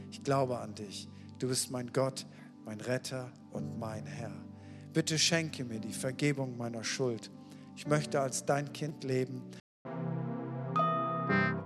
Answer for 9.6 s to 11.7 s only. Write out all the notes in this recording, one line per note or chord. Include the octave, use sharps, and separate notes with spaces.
C3 E3 A#3
E5 D#6
G2 C4